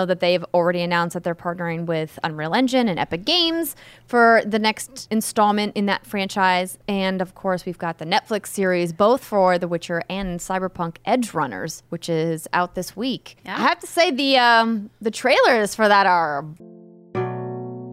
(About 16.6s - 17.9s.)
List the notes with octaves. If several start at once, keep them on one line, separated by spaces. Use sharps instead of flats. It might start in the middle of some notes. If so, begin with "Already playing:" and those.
Already playing: F3 A3
B2 F#3 A3 D5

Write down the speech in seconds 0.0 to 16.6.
that they've already announced that they're partnering with Unreal Engine and Epic Games for the next installment in that franchise. And of course, we've got the Netflix series, both for The Witcher and Cyberpunk Edgerunners, which is out this week. Yeah. I have to say the um, the trailers for that are